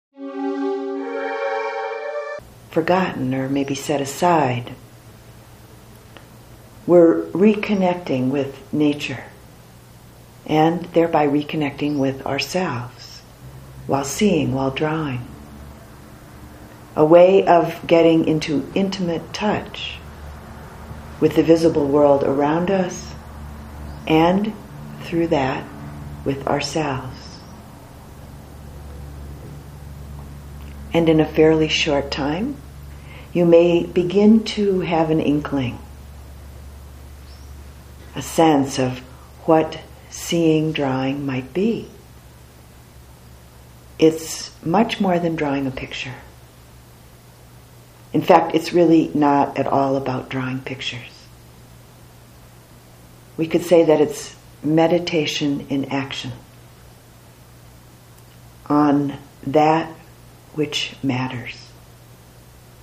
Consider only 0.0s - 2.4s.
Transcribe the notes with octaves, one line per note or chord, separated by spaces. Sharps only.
C#4 G4
A4 A#4 C#5 G5
D5